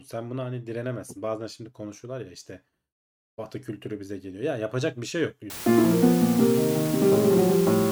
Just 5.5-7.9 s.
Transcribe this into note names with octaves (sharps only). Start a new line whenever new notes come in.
A#2 F4
E4
F3
A#3
F3 B3
A#2
C3 A#3
D#3
D#3
C3
G3
A2 G#3
G3
F3
F#3
F3 G3
A2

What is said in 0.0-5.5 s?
Sen buna hani direnemezsin. Bazen şimdi konuşuyorlar ya işte Batı kültürü bize geliyor. Ya yapacak bir şey yok.